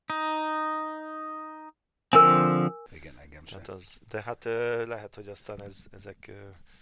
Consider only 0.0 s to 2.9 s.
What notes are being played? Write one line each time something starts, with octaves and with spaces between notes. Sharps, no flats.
D#4
D3 F3 C4 A#4 G#5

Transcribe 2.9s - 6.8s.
igen, engem sem. Hát az, de hát lehet, hogy aztán ez, ezek